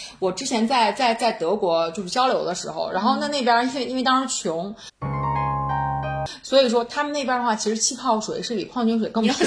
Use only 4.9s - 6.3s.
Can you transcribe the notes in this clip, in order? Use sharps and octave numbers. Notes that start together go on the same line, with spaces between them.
C#2 C#3 G#3 C4 C#6
C6
A#5 C#6
G#5 C6
G5 A#5
D#5 G5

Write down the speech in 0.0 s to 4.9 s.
我之前在在在德国就是交流的时候，然后那那边因为因为当时穷，